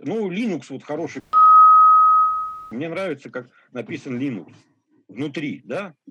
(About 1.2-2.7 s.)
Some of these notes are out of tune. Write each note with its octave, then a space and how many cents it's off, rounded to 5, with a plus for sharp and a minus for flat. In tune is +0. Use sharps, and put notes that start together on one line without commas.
D#6 +30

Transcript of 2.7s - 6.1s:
Мне нравится, как написан Linux внутри, да?